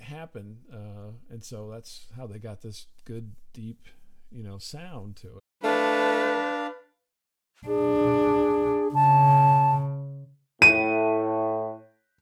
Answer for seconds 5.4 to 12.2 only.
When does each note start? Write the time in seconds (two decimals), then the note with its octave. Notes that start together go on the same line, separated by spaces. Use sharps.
5.64 A3 D4 B4 F5
7.68 D4 G#4
8.95 C#3 A5
10.62 A2 D#7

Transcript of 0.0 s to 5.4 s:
happen, uh, and so that's how they got this good, deep, you know, sound to